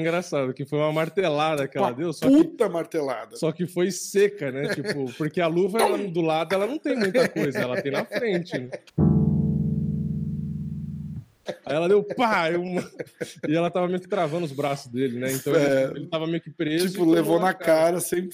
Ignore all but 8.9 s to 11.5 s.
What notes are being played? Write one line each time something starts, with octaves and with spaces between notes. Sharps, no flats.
C2 F2 D3 E3 G3 A3